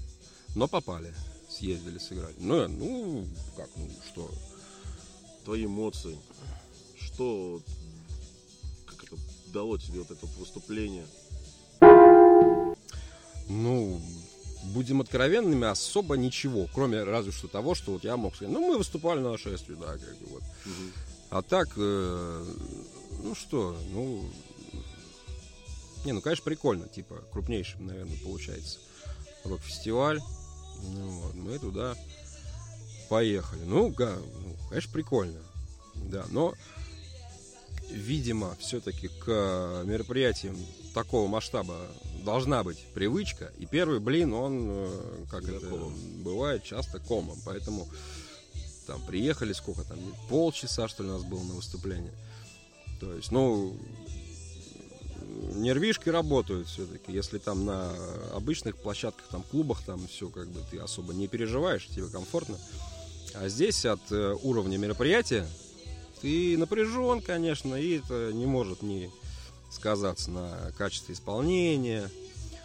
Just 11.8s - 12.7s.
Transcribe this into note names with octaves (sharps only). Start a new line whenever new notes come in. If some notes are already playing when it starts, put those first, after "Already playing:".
E4 F4 G#4 G5 B5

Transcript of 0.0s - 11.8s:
Но попали, съездили, сыграли. Ну, ну, как, ну, что? Твои эмоции. Что, как это дало тебе вот это выступление?